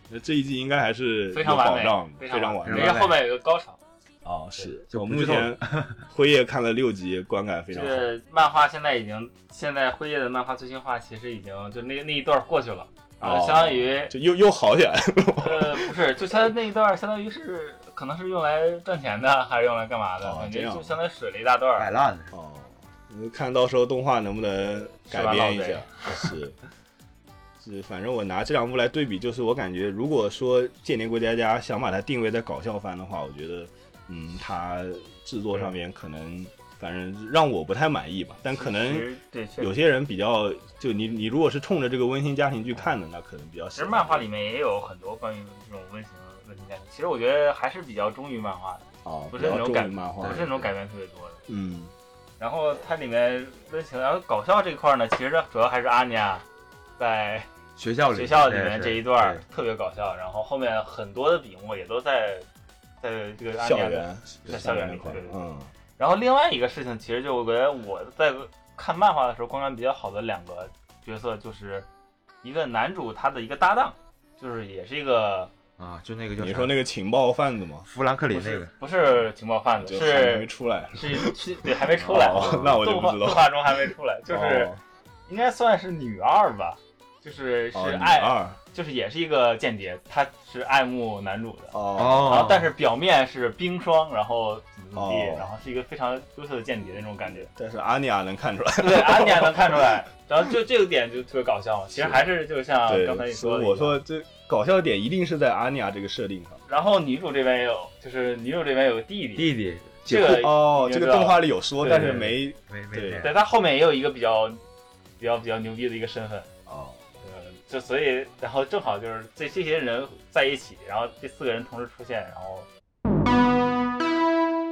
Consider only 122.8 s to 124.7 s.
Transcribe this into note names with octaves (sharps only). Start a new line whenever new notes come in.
G#1
B3
E4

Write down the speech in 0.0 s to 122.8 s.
那这一季应该还是非常完保障，，非非常完美因为后面有一个高潮。哦，是。就我目前辉夜看了六集，观感非常好。是漫画现在已经，现在辉夜的漫画最新话其实已经就那那一段过去了，呃，哦相当于就又又好起来了。呃不是，就他那一段相当于是可能是用来赚钱的，还是用来干嘛的？哦感觉就相当于水了一大段。摆烂的哦，你看到时候动画能不能改编一下？是。是，反正我拿这两部来对比，就是我感觉，如果说《间谍过家家》想把它定位在搞笑番的话，我觉得，嗯，它制作上面可能，反正让我不太满意吧。但可能。有些人比较，就你你如果是冲着这个温馨家庭去看的，那可能比较。其实漫画里面也有很多关于这种温馨温馨家庭，其实我觉得还是比较忠于漫画的，哦，不是那种改漫画，不是那种改编特别多的。嗯，然后它里面温情，然后搞笑这一块呢，其实主要还是阿尼亚在学校里学校里面这一段特别搞笑，然后后面很多的笔墨也都在在这个。校园在校园里那块嗯，然后另外一个事情，其实就我觉得我在看漫画的时候观感比较好的两个角色，就是一个男主他的一个搭档，就是也是一个啊，就那个叫你说那个情报贩子吗？富兰克林那个，不是情报贩子，是还没出来，是是对还没出来，哦那我就动不知道。画动画中还没出来，就是哦。应该算是女二吧，就是是爱，二就是也是一个间谍，他是爱慕男主的。哦然哦后，但是表面是冰霜，然后怎么怎么地，哦然后是一个非常优秀的间谍那种感觉。但是阿尼亚能看出来。对，阿尼亚能看出来。然后就这个点就特别搞笑，其实还是就像，刚才你说的，以我，说这搞笑的点一定是在阿尼亚这个设定上。然后女主这边也有，就是女主这边有个弟弟，弟弟这个哦，这个动画里有说，对对但是没没没没对他后面也有一个比较比较比较牛逼的一个身份，哦，呃，就所以然后正好就是这这些人在一起，然后这四个人同时出现，然后